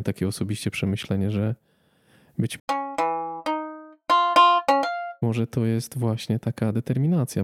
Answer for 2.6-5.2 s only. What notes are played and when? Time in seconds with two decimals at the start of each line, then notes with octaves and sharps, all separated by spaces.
2.69 C#4
2.98 E3
3.46 D#4
4.10 F4
4.36 F4
4.68 C#4
4.83 F5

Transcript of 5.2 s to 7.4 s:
może to jest właśnie taka determinacja.